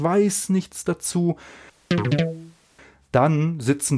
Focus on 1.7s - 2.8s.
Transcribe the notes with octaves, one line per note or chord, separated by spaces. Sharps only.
F3
G#2
B2
D3
E3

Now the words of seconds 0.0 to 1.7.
weiß nichts dazu.